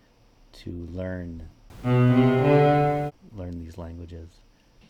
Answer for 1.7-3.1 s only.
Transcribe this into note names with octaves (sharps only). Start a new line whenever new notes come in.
B2
C3
D3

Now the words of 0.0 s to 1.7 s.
to learn